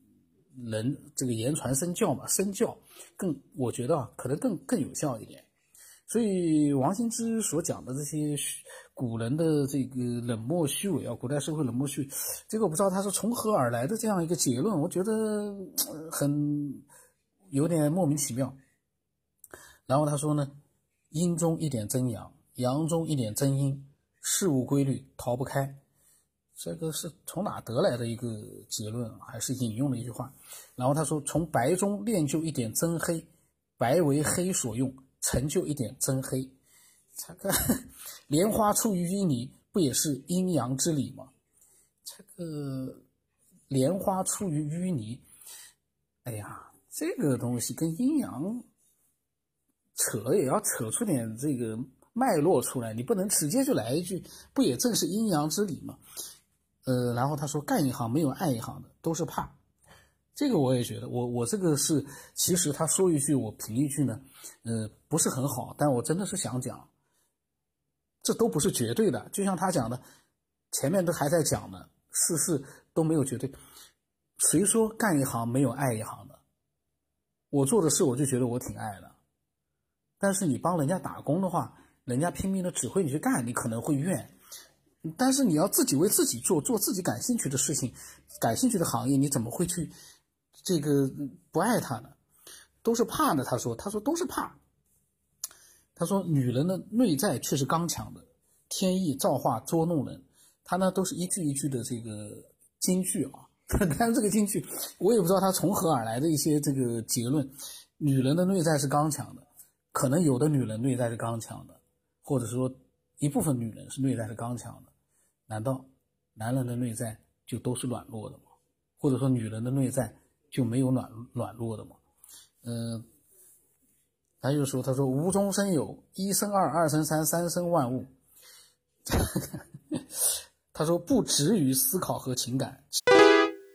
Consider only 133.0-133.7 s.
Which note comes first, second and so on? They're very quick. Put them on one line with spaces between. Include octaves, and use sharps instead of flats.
B4 G4 E4 G#4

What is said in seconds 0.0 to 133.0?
人这个言传身教嘛，身教更，我觉得啊，可能更更有效一点。所以王羲之所讲的这些古人的这个冷漠虚伪啊，古代社会冷漠虚，这个我不知道他是从何而来的这样一个结论，我觉得很有点莫名其妙。然后他说呢，阴中一点真阳，阳中一点真阴。事物规律逃不开，这个是从哪得来的一个结论？还是引用了一句话？然后他说：“从白中练就一点真黑，白为黑所用，成就一点真黑。这个莲花出于淤泥，不也是阴阳之理吗？这个莲花出于淤泥，哎呀，这个东西跟阴阳扯也要扯出点这个。”脉络出来，你不能直接就来一句，不也正是阴阳之理吗？呃，然后他说，干一行没有爱一行的，都是怕。这个我也觉得，我我这个是，其实他说一句，我评一句呢，呃，不是很好，但我真的是想讲，这都不是绝对的。就像他讲的，前面都还在讲呢，事事都没有绝对。谁说干一行没有爱一行的？我做的事，我就觉得我挺爱的。但是你帮人家打工的话，人家拼命的指挥你去干，你可能会怨，但是你要自己为自己做，做自己感兴趣的事情，感兴趣的行业，你怎么会去这个不爱他呢？都是怕的。他说，他说都是怕。他说，女人的内在却是刚强的，天意造化捉弄人。他呢，都是一句一句的这个金句啊。但是这个金句，我也不知道他从何而来的一些这个结论。女人的内在是刚强的，可能有的女人内在是刚强的。或者说，一部分女人是内在是刚强的，难道男人的内在就都是软弱的吗？或者说，女人的内在就没有软软弱的吗？嗯，他就说：“他说无中生有，一生二，二生三，三生万物。”他说：“不止于思考和情感，